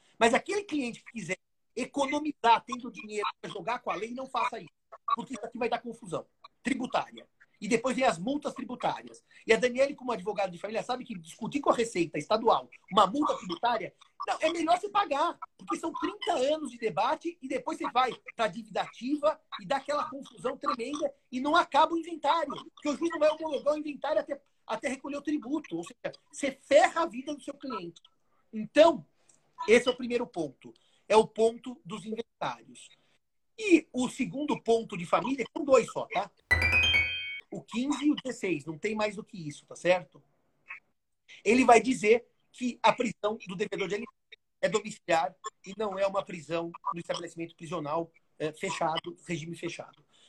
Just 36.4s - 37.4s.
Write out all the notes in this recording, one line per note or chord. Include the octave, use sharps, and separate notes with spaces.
B6
D7
D#7
G7
C#7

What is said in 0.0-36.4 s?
Mas aquele cliente que quiser economizar tendo dinheiro para jogar com a lei, não faça isso. Porque isso aqui vai dar confusão tributária e depois vem as multas tributárias. E a Daniele, como advogada de família, sabe que discutir com a Receita Estadual uma multa tributária, não, é melhor você pagar, porque são 30 anos de debate e depois você vai para a dívida ativa e dá aquela confusão tremenda e não acaba o inventário, porque o juiz não vai homologar o inventário até, até recolher o tributo. Ou seja, você ferra a vida do seu cliente. Então, esse é o primeiro ponto. É o ponto dos inventários. E o segundo ponto de família, com dois só, tá?